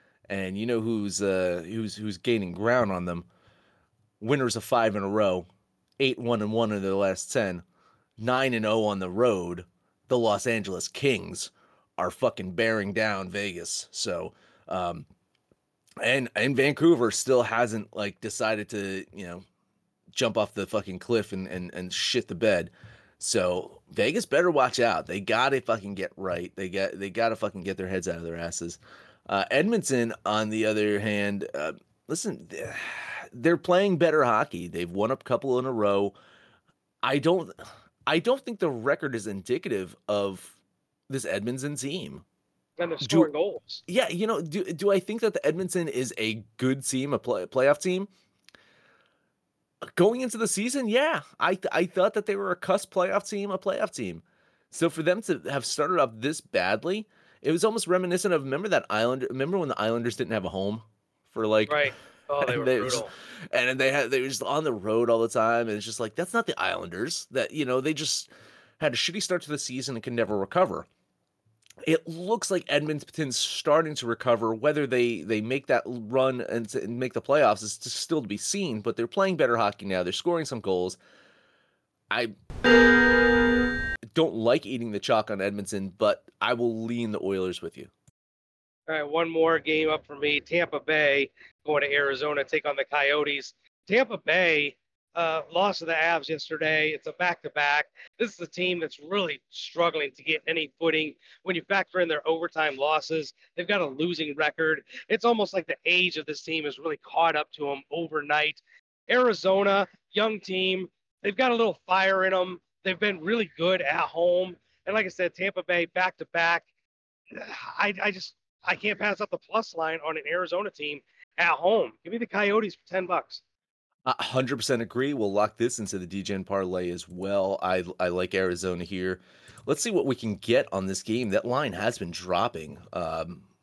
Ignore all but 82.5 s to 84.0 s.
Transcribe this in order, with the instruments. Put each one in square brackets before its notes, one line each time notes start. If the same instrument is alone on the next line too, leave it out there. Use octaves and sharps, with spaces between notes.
[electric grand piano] B3 G#4 A#4 [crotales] G6 A#6 F7